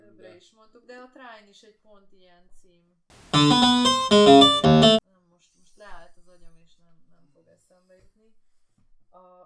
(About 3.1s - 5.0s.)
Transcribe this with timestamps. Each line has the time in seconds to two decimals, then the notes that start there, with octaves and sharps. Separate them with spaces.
3.34 D3
3.51 B3
3.62 B3
3.85 C5
4.11 G#3
4.26 C#3
4.41 D5
4.64 D#2
4.82 A3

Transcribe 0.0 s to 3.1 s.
Többre de... is mondtuk, de a Trine is egy pont ilyen cím.